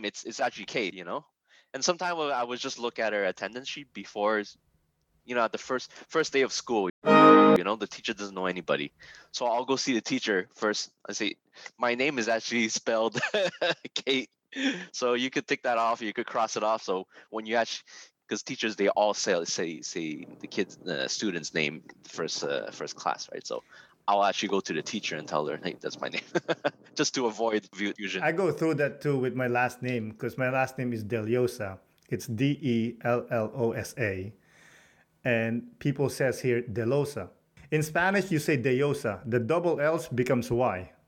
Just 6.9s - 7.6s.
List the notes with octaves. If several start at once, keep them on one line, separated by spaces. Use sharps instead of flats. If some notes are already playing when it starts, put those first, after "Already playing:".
D#3 G#3 C4 A#4 D#5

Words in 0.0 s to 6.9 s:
It's it's actually Kate, you know. And sometimes I would just look at her attendance sheet before, you know, at the first first day of school.